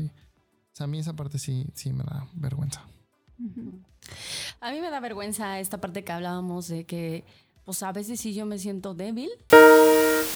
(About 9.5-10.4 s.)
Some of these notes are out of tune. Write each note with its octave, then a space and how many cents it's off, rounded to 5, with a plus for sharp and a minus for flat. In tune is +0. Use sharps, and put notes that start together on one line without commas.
D#4 +15 A#4 -5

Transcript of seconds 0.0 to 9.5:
Y, o sea, a mí esa parte sí, sí me da vergüenza. A mí me da vergüenza esta parte que hablábamos de que, pues a veces sí yo me siento débil.